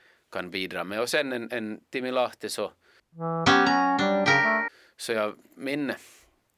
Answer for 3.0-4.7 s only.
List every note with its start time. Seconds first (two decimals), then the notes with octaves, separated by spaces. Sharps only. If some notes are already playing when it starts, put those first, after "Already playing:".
3.15 E3
3.46 F#3 B3 C#4 G4
3.66 C#4 A#5
3.99 G3 D4
4.26 C#3 G4 A#4
4.43 A3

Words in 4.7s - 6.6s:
så jag min